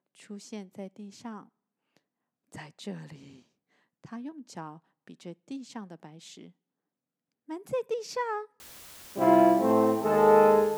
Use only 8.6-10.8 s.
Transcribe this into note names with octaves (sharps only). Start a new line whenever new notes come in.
C3 G3 C4 E4 F4
A2 A3 C4
D#2 G#3 G#4 A4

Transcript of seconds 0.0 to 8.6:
出现在地上。在这里，他用脚比着地上的白石。门在地上。